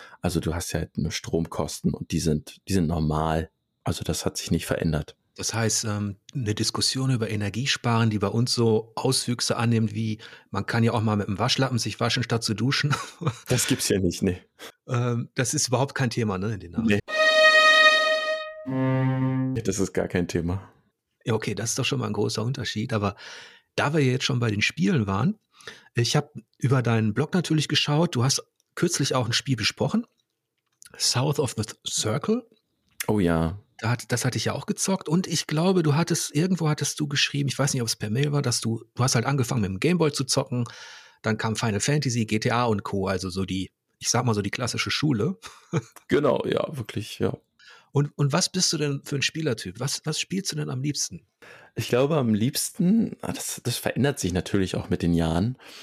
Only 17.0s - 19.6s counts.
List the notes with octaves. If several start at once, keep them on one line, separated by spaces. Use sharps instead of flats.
D#5
C3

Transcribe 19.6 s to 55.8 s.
Nee, das ist gar kein Thema. Ja, okay, das ist doch schon mal ein großer Unterschied. Aber da wir jetzt schon bei den Spielen waren, ich habe über deinen Blog natürlich geschaut. Du hast kürzlich auch ein Spiel besprochen. South of the Circle. Oh ja. Da hat, das hatte ich ja auch gezockt und ich glaube, du hattest, irgendwo hattest du geschrieben, ich weiß nicht, ob es per Mail war, dass du, du hast halt angefangen mit dem Gameboy zu zocken, dann kam Final Fantasy, GTA und Co., also so die, ich sag mal so die klassische Schule. genau, ja, wirklich, ja. Und, und was bist du denn für ein Spielertyp? Was, was spielst du denn am liebsten? Ich glaube, am liebsten, ah, das, das verändert sich natürlich auch mit den Jahren,